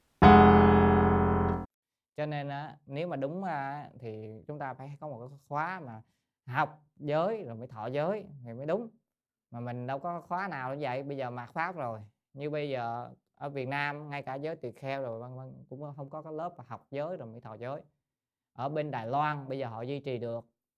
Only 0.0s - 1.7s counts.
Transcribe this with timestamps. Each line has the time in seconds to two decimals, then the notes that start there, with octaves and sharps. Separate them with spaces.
0.22 F1 G#3 F#5